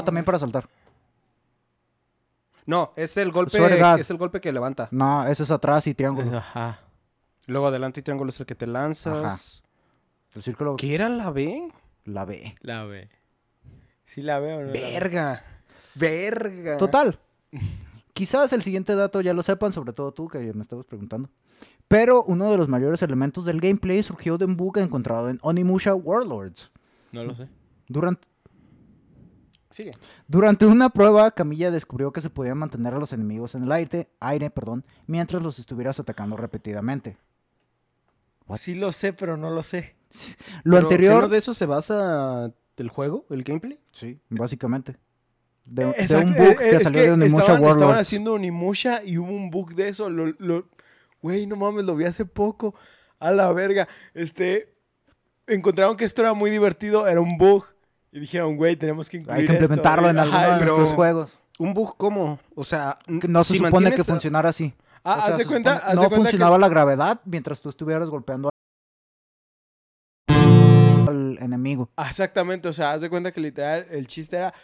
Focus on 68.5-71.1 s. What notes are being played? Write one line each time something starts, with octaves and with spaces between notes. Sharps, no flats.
A#2 D3 F3